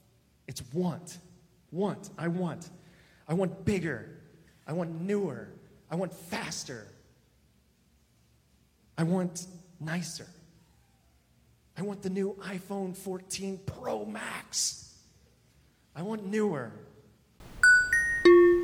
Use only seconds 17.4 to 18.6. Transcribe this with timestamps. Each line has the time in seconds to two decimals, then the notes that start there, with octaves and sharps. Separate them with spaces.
17.63 F#6
17.93 A#6
18.25 F4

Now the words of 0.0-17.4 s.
It's want. Want. I want. I want bigger. I want newer. I want faster. I want nicer. I want the new iPhone 14 Pro Max. I want newer.